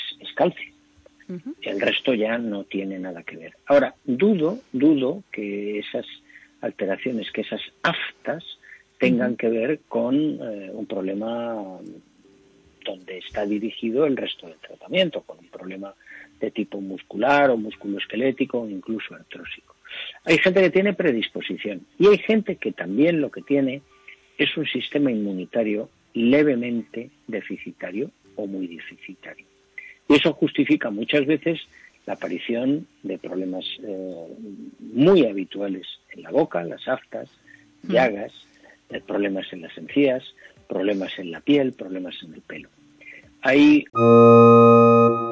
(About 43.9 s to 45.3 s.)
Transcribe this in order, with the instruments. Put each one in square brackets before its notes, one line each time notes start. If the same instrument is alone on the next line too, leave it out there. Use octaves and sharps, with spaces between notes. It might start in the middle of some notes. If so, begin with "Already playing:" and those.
[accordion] A#2 D#6